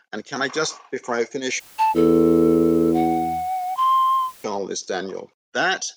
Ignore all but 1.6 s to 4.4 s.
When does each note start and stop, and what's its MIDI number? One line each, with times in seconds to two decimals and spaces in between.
1.79 1.94 81
1.95 3.44 40
1.95 2.91 69
2.94 3.76 78
3.77 4.26 84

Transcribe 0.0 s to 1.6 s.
And can I just, before I finish